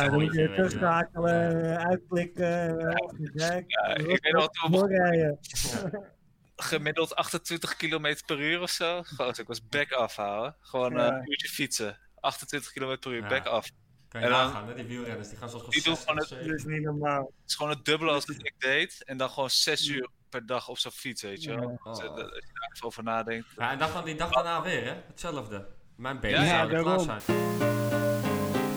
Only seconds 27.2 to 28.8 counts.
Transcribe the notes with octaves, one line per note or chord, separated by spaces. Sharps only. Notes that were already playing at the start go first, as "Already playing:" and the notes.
A#2 F3 G#3 F4
A#2 G#3 D4
A#2 G#3 D4
G2 D3 G#3 C4
D3 G#3 C4 G4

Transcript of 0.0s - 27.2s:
zijn dan moet hondje. wel. terugschakelen, eh, uitklikken, eh. Ja, Je ik weet nog we- gemiddeld 28 km per uur of zo. Goh, ik was back af houden. Gewoon eh, Ja. een uurtje fietsen. 28 km per uur, Ja. back af. Kan Kan je En dan- nagaan, hè? Die wielrenners, die gaan soms Die doen gewoon het- Dat is niet normaal. Het is gewoon het dubbele als ik deed. En dan gewoon zes uur per dag op zo'n fiets, weet je wel. Ja. Dus, eh, dat- als je daar even over nadenkt. Ja, en dan van die dag daarna weer, hè? Hetzelfde. Mijn benen Ja, ja, zouden klaar daarom.